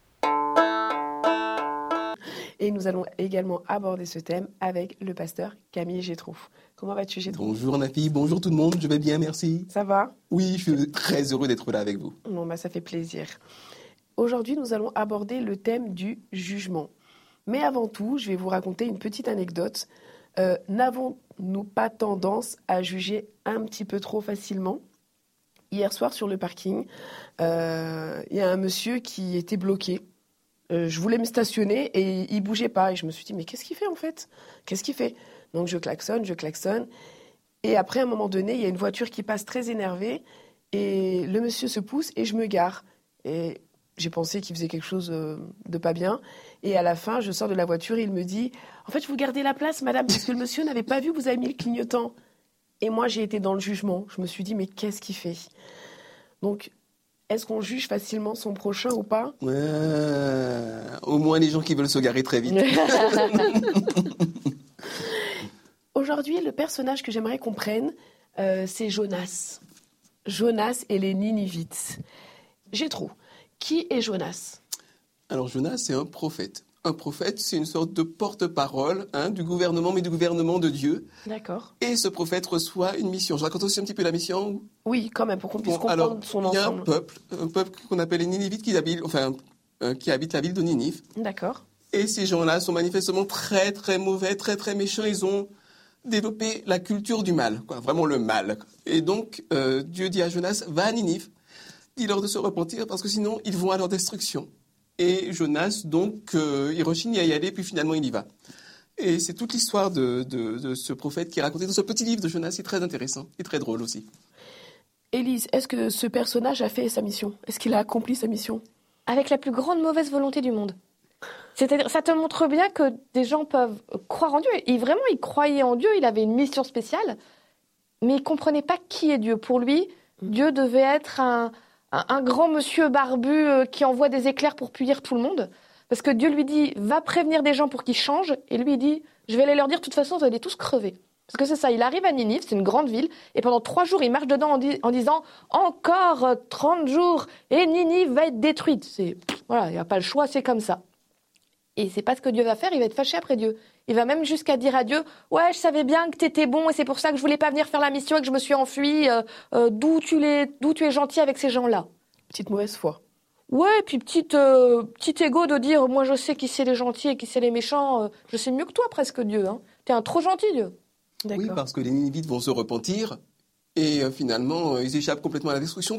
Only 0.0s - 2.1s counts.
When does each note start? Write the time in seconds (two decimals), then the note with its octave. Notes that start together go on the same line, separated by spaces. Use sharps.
0.23 D3
0.56 A3 E4
0.90 D3
1.24 A3 E4
1.57 D3
1.91 A3 E4